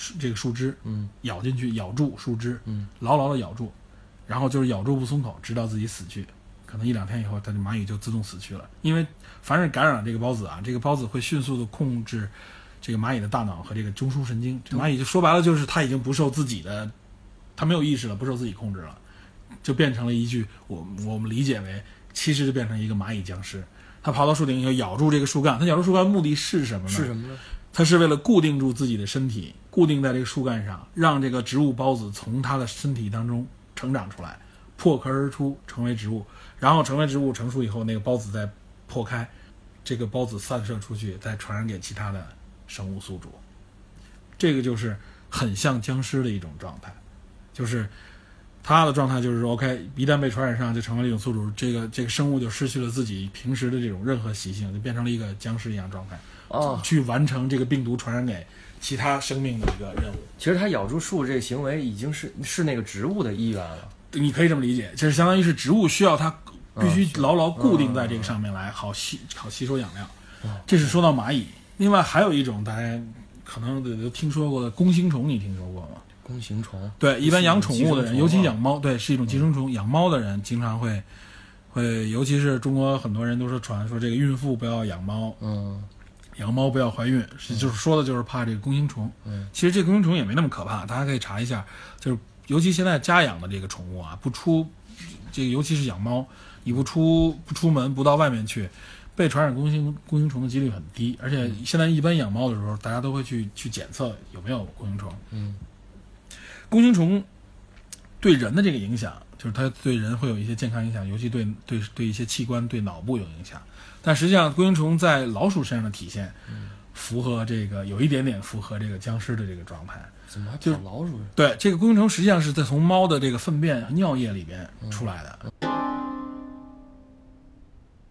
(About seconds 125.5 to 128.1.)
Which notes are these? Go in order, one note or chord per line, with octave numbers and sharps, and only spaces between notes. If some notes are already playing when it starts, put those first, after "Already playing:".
G#3 C4 D4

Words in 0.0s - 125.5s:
这个树枝，嗯咬进去，咬住树枝，嗯牢牢的咬住，然后就是咬住不松口，直到自己死去。可能一两天以后，它的蚂蚁就自动死去了。因为凡是感染了这个孢子啊，这个孢子会迅速的控制这个蚂蚁的大脑和这个中枢神经。这蚂蚁就说白了就是它已经不受自己的，它没有意识了，不受自己控制了，就变成了一具我我们理解为其实就变成一个蚂蚁僵尸。它跑到树顶以后咬住这个树干，它咬住树干目的是什么呢？是什么呢？它是为了固定住自己的身体，固定在这个树干上，让这个植物孢子从它的身体当中成长出来，破壳而出，成为植物。然后成为植物成熟以后，那个孢子再破开，这个孢子散射出去，再传染给其他的生物宿主。这个就是很像僵尸的一种状态，就是 它的状态就是说，OK，一旦被传染上，就成为了一种宿主，这个这个生物就失去了自己平时的这种任何习性，就变成了一个僵尸一样状态。哦，去完成这个病毒传染给其他生命的一个任务。其实它咬住树这个行为已经是是那个植物的意愿了。你可以这么理解，就是相当于是植物需要它必须牢牢固定在这个上面来，好吸好吸收养料。这是说到蚂蚁。另外还有一种大家可能都听说过的弓形虫，你听说过吗？弓形虫，对，一般养宠物的人，尤其养猫，对，是一种寄生虫。养猫的人经常会会，尤其是中国很多人都是传说这个孕妇不要养猫，嗯养猫不要怀孕，是就是说的就是怕这个弓形虫。嗯其实这弓形虫也没那么可怕，大家可以查一下。就是尤其现在家养的这个宠物啊，不出这个，尤其是养猫，你不出不出门，不到外面去，被传染弓形弓形虫的几率很低。而且现在一般养猫的时候，大家都会去去检测有没有弓形虫。嗯弓形虫对人的这个影响，就是它对人会有一些健康影响，尤其对对对一些器官、对脑部有影响。但实际上，弓形虫在老鼠身上的体现，符合这个有一点点符合这个僵尸的这个状态。怎么还老鼠？对，这个弓形虫实际上是在从猫的这个粪便、尿液里边出来的。